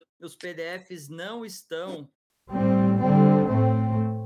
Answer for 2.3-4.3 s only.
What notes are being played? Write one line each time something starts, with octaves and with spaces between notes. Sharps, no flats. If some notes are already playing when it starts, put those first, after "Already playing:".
A2 G3 C4
D3 G3 C4
A2 A3 C4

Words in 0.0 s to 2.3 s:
Os PDFs não estão